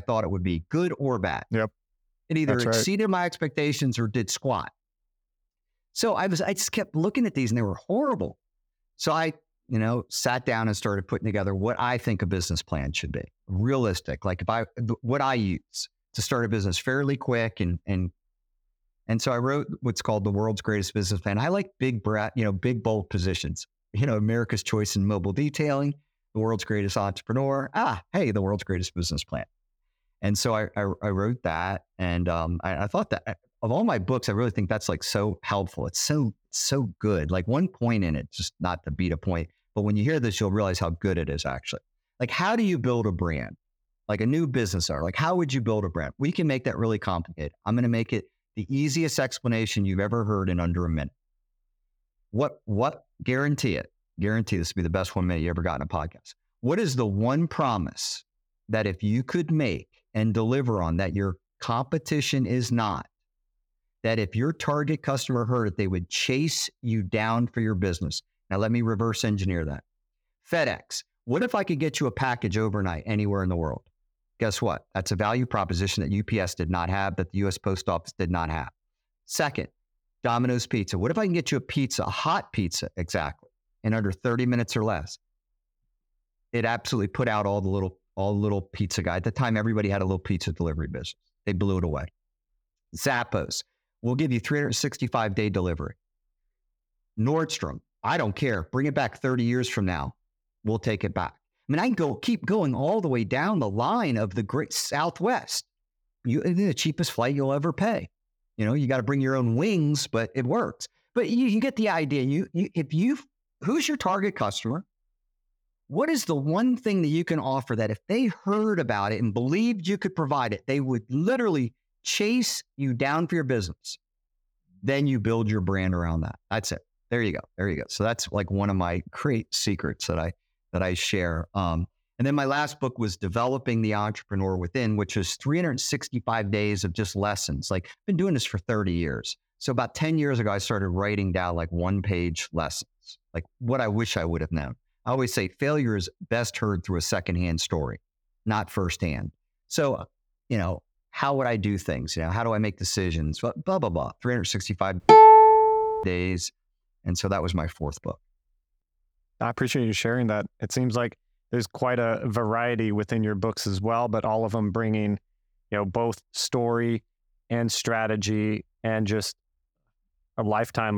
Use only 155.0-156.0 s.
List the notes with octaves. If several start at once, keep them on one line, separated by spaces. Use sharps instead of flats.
A4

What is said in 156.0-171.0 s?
days. And so that was my fourth book. I appreciate you sharing that. It seems like there's quite a variety within your books as well, but all of them bringing, you know, both story and strategy and just a lifetime